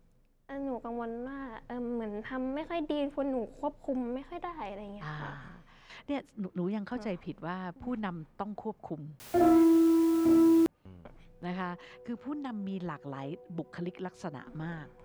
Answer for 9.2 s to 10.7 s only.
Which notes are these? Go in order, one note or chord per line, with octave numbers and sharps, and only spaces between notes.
F4
E4
E4